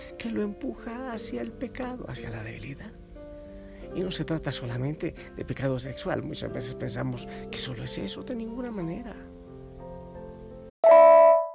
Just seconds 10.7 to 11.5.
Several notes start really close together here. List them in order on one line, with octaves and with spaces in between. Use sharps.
E5 A5 D5 B5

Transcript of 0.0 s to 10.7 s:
que lo empuja hacia el pecado, hacia la debilidad. Y no se trata solamente de pecado sexual, muchas veces pensamos que solo es eso, de ninguna manera.